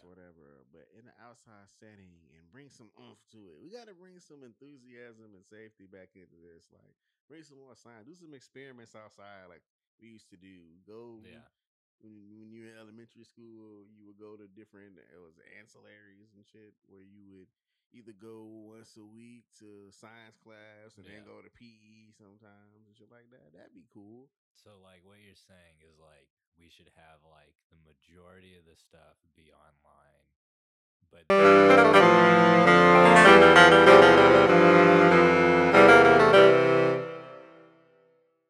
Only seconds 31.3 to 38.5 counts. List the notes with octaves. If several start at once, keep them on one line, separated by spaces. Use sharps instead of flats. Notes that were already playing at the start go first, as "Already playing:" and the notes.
Already playing: G3
G2 E3
C4
A#3
A3
G3
A2 E3 F3
F2 D3 F3
C4
A#3
A3
E2 E3 G3
G3
F3
G3
E2 C3 F3 G3
F3
G3
F3
G3
G2 E3 F3
F2 E3
E2 C3 E3 G3
A#3
A#3
A3
C3 E3 G3